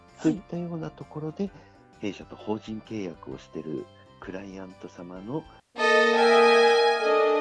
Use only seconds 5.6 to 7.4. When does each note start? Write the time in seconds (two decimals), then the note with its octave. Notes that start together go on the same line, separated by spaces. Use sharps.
5.77 A#3 A4 D#5
6.17 A#4 D#5 E5 G5 G#5
7.02 D4 A4 D#5